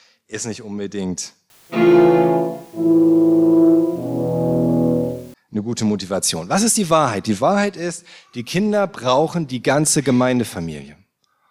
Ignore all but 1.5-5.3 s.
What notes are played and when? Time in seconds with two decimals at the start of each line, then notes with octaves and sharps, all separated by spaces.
1.72 C#3 E3 F3 A3 F4
2.74 A2 E3 F3 E4
3.95 E2 B2 C#4